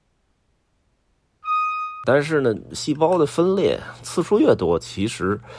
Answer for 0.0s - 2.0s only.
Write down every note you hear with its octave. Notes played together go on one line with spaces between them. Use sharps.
D#6